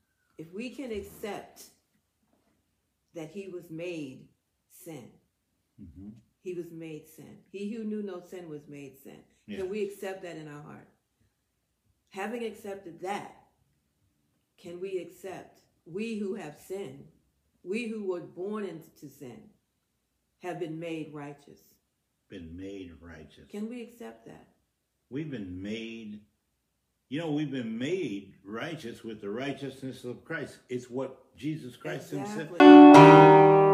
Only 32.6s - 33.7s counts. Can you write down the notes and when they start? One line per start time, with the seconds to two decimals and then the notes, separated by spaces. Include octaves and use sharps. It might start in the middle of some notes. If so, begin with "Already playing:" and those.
Already playing: D4 F#4
32.94 D#3 G3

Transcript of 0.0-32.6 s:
If we can accept that he was made sin, mm-hmm. he was made sin. He who knew no sin was made sin. Yeah. Can we accept that in our heart? Having accepted that, can we accept we who have sinned, we who were born into sin, have been made righteous? Been made righteous. Can we accept that? We've been made, you know, we've been made righteous with the righteousness of Christ. It's what Jesus Christ exactly.